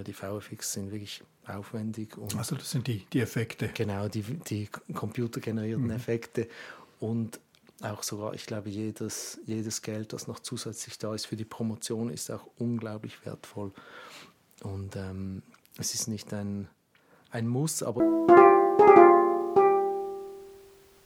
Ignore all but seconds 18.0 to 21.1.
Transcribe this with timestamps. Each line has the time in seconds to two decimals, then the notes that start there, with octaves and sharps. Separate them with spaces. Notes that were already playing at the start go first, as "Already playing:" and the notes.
Already playing: E4
18.29 F4
18.37 G4
18.79 G#4
18.87 G4
18.96 F4
19.56 G4